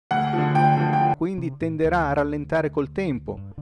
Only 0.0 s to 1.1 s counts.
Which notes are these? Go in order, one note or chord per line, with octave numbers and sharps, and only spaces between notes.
D2 F#5
D3 F3
D2 G5
D3 F3
G5